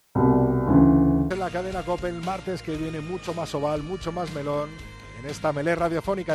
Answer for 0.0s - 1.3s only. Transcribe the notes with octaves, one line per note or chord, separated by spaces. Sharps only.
C2 B2 G3
D2 C#3 E3